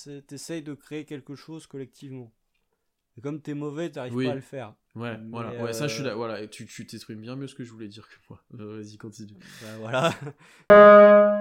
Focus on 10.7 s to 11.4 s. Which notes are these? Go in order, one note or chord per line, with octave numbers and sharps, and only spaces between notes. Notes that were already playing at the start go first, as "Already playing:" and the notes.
Already playing: G#3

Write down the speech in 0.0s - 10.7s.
t'essayes de créer quelque chose collectivement. Et comme t'es mauvais, t'arrives pas à le faire. Ouais, voilà. Ouais, ça, je suis là. Euh, voilà, tu, tu t'exprimes bien mieux ce que je voulais dire que moi. Euh, vas-y, continue. Bah, voilà.